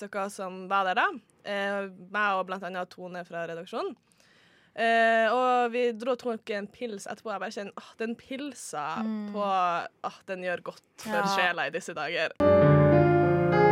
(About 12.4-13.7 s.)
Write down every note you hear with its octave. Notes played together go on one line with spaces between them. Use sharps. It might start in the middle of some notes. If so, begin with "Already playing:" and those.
Already playing: F#2 G#3 D4
D3
F4
F3
G#4